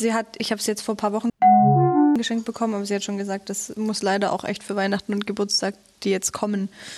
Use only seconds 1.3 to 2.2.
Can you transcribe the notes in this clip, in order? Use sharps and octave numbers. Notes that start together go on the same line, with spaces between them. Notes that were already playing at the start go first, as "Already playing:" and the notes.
G#3 F#5
C#3
F4
D4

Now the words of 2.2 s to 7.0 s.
geschenkt bekommen, aber sie hat schon gesagt, das muss leider auch echt für Weihnachten und Geburtstag, die jetzt kommen,